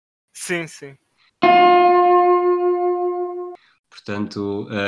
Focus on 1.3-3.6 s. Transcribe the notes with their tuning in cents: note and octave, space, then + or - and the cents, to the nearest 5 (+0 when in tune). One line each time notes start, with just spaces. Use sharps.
F4 +30